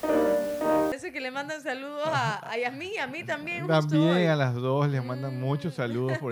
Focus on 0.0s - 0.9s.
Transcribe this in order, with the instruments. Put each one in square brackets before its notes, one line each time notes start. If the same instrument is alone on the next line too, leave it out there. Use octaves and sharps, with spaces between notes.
[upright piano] D#4
[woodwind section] D#2 D#3 G3 A#3 [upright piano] D4
[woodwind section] D#2 D#3 G3 A#3 [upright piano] D#4